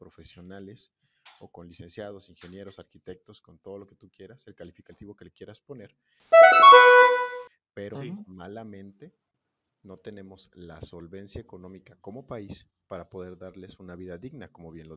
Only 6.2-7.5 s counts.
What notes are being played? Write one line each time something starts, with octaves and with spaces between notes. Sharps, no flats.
E5
F#5
E6
C#6
B4